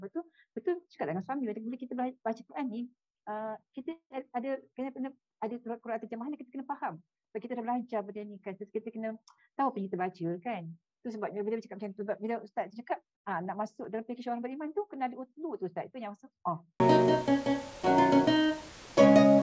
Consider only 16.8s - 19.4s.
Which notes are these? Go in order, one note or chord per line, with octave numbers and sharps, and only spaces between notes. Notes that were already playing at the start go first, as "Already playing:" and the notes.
Already playing: C3 F#3 A#3
D#4
D#4
C#4
C#4
F#2 D#3 F#3 C#4 F#4
F4
C#4
D#4
C#3 G#3 C#4 C#5
D#5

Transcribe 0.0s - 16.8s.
Lepas tu, betul cakap dengan suami, bila kita baca Quran ni, uh, kita ada kena, kena ada Quran terjemahan kita kena faham. Sebab kita dah belajar benda ni kan. Terus kita kena tahu apa yang kita baca kan. Tu sebabnya bila cakap macam tu, bila Ustaz cakap ah, nak masuk dalam package orang beriman tu, kena ada utlu tu Ustaz. Itu yang masuk, oh